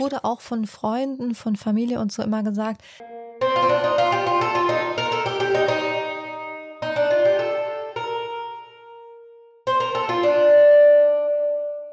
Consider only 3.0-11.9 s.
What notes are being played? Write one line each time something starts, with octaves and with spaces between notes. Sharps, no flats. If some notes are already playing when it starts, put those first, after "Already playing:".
Already playing: A#3
C4
F4
C4
D4
D#4
F4
G4
F4
A4
F4
D#4
A#4
A4
G4
G4
D#4
D#4
D#4
D4
F4
G4
A4
A#4
C5
A#4
A4
F4
D4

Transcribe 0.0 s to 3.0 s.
wurde auch von Freunden, von Familie und so immer gesagt,